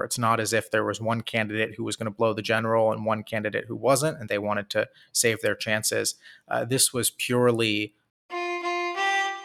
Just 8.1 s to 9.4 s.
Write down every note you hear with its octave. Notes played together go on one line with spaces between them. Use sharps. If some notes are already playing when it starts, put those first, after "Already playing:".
F4
F4
G4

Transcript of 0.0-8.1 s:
It's not as if there was one candidate who was going to blow the general and one candidate who wasn't, and they wanted to save their chances. Uh, this was purely.